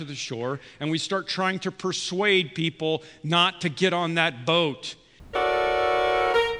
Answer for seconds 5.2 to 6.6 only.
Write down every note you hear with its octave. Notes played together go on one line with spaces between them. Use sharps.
E4 F#4 A4 A#4 C#5 D5
A#4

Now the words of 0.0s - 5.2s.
to the shore, and we'd start trying to persuade people not to get on that boat.